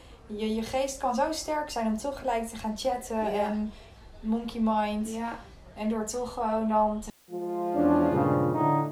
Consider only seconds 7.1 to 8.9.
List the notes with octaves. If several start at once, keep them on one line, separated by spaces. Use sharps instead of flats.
F3 G#3 F4
E2 C#4 D4
G2 A#2 C#3
A2 D3 D#4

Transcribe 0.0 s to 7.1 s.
je, je geest kan zo sterk zijn om toch gelijk te gaan chatten Ja. en monkey mind. ja, En door toch gewoon dan te